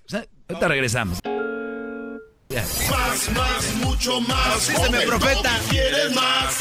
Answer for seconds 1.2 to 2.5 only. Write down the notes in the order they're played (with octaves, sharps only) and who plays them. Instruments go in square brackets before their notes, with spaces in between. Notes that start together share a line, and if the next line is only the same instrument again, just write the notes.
[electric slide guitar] A#3 C#4 [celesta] G#4 F#5 G#5
[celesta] A4 F6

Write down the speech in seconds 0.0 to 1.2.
O sea, ahorita regresamos.